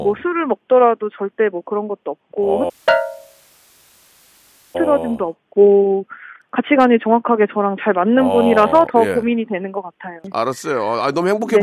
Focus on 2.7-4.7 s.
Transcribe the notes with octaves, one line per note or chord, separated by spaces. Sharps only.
C#5 D#5 E5 A#5 F6 F#6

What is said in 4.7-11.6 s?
흐트러짐도 없고 가치관이 정확하게 저랑 잘 맞는 어, 분이라서 더 예. 고민이 되는 것 같아요. 알았어요. 아, 너무 행복해 네.